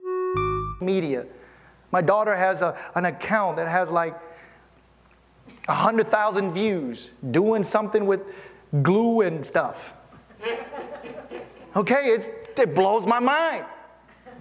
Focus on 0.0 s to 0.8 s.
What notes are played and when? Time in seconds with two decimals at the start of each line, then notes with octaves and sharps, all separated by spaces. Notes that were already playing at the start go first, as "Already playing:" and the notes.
0.01 F#4
0.34 G#1 D6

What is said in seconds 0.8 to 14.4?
media. My daughter has a, an account that has like 100,000 views doing something with glue and stuff. Okay, it blows my mind.